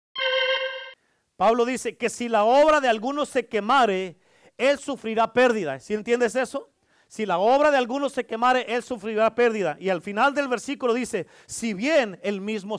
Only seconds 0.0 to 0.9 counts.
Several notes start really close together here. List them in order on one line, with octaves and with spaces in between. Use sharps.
C6 C5 A#5